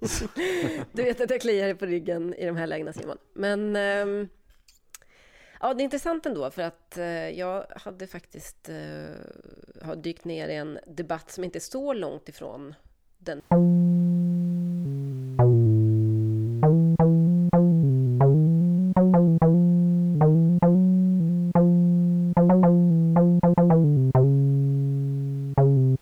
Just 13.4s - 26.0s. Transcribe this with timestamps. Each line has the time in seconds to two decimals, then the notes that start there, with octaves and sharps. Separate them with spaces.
13.51 F3
14.85 C#3
15.12 C3
15.39 B2
15.53 A#2
15.66 A2
16.47 A#2
16.63 D#3
16.73 E3
16.99 E3
17.27 F3
17.53 F3
17.72 E3
17.83 C#3
17.90 C3
18.06 B2
18.20 C#3
18.34 D#3
18.47 E3
18.61 F3
18.78 F#3
18.96 F#3
19.14 F3
19.27 E3
19.42 E3
19.54 F3
20.15 D3
20.21 D#3
20.35 E3
20.49 F3
20.62 F3
20.75 F#3
21.20 E3
21.29 F3
21.55 F3
22.37 F3
22.49 F#3
22.63 F3
22.90 E3
23.16 F3
23.43 F3
23.58 F3
23.70 E3
23.84 D3
23.97 C3
24.15 C3
24.23 C#3
25.58 C#3
25.77 C3